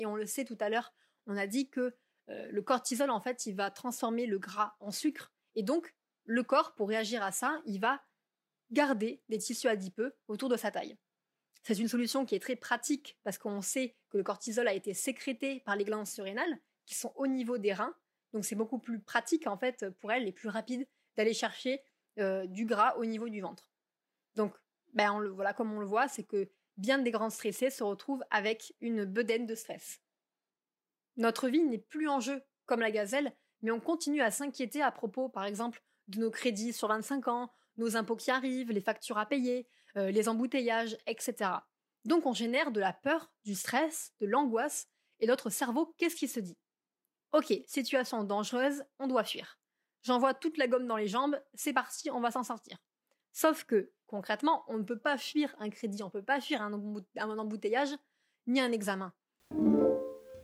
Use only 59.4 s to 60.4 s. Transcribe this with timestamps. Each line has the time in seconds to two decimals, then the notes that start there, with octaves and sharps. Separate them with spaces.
59.51 D#4
59.58 A3
59.66 D4
59.73 A4
59.81 C5